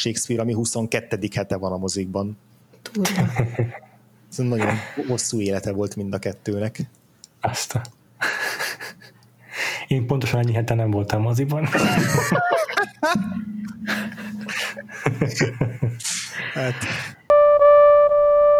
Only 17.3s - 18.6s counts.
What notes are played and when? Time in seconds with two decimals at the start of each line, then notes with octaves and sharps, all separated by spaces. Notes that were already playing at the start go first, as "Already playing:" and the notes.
Already playing: D5
17.60 D5
18.10 D5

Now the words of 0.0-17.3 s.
Shakespeare, ami 22. hete van a mozikban. Durva. Ez nagyon hosszú élete volt mind a kettőnek. Azt a... Én pontosan annyi hete nem voltam moziban. hát,